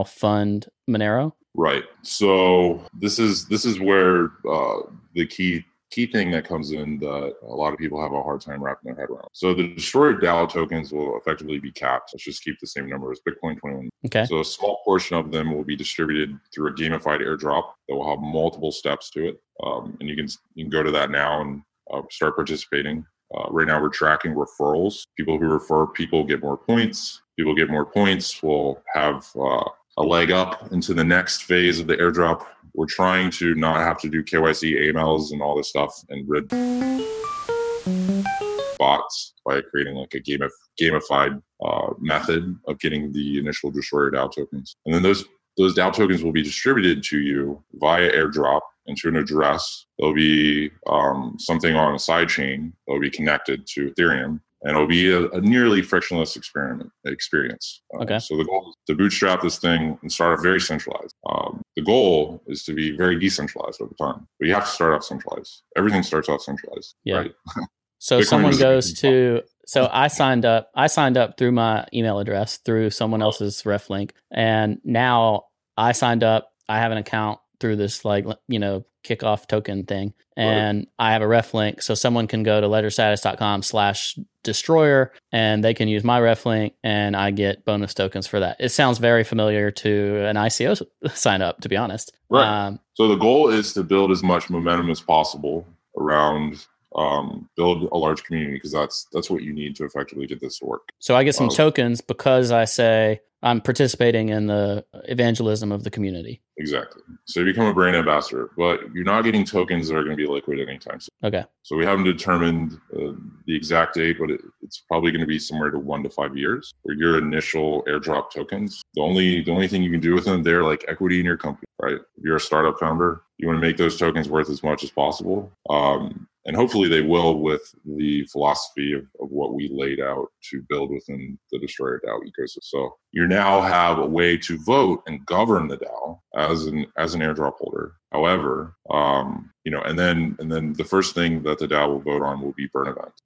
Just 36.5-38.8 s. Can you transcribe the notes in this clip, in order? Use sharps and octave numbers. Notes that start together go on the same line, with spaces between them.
B3
C4
A4
D6
A#4
F#3
G3
G5
G#4
C#5